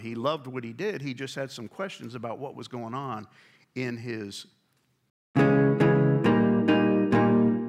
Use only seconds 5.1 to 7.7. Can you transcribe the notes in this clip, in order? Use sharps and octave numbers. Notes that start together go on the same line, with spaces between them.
C#3 E3 G#3 C#4
C#3 E3 G#3 C#4
A#2 G3 A#3 D#4
A#2 G3 A#3 D#4
A#2 G3 A#3 D#4